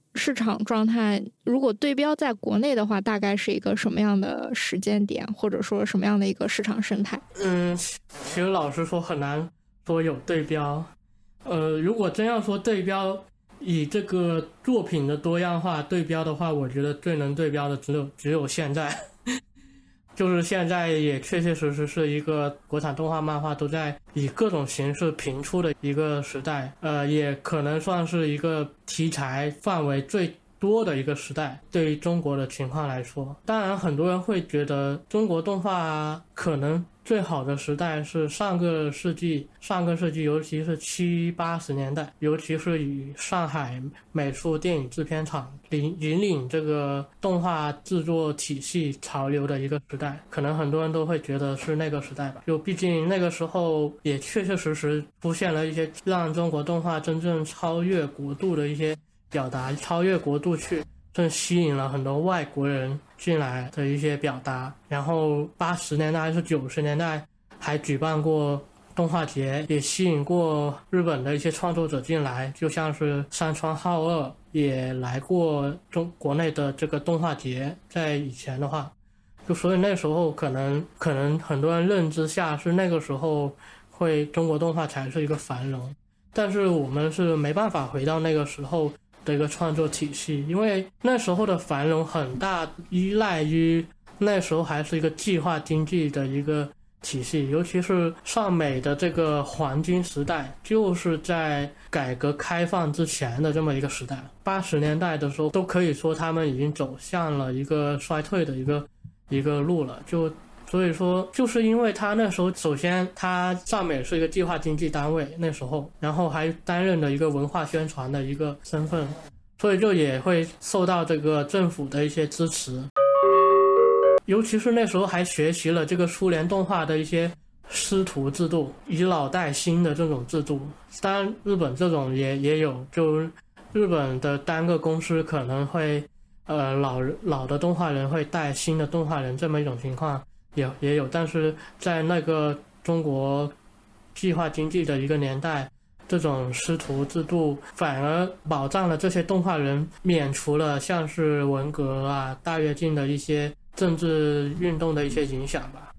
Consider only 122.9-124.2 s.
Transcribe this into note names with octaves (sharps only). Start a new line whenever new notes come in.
C#5 D#6
C#6
G4
C#6
G4
A#4
C#5